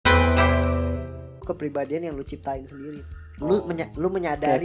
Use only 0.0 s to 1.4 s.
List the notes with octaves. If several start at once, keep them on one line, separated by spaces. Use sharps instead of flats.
E2 C4 B4 G5
C3 E4 G4